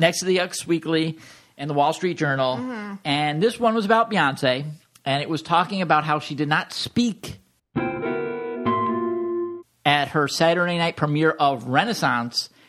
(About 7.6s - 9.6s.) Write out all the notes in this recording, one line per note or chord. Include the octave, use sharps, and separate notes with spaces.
D2 C4 E4 F4 C5 G5
B3 E4 F#4 A4 A#4
A2 A#3 F#4 E5 C6
F4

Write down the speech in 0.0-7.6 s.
next to the X Weekly and the Wall Street Journal, Mm-hmm. and this one was about Beyonce, and it was talking about how she did not speak